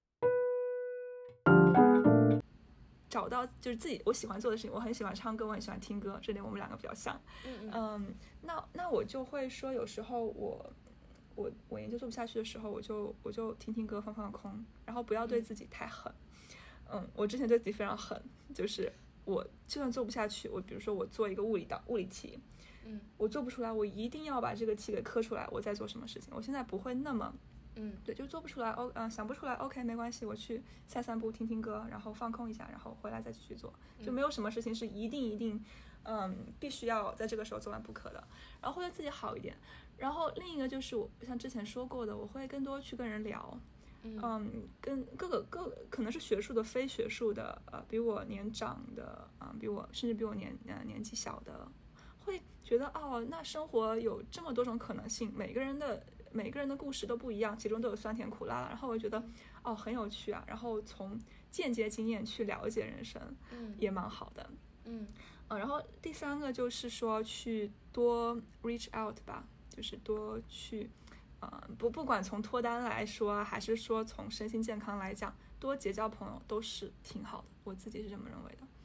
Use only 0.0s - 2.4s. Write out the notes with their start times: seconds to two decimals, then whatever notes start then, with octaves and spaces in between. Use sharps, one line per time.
0.22 B4
1.46 D2 F3 G3 G4 F6
1.74 G#3 B3 G#4 F#5
2.04 A#2 A3 D4